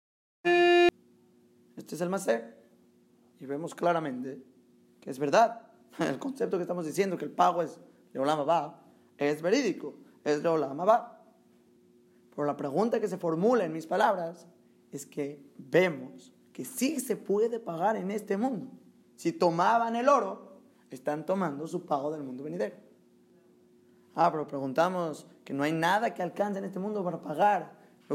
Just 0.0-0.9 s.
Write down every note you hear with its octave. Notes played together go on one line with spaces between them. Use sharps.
F4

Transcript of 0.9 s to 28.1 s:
Este es el Maser. Y vemos claramente que es verdad. El concepto que estamos diciendo, que el pago es Leolama va, es verídico, es Leolama va. Pero la pregunta que se formula en mis palabras es que vemos que sí se puede pagar en este mundo. Si tomaban el oro, están tomando su pago del mundo venidero. Ah, pero preguntamos que no hay nada que alcance en este mundo para pagar lo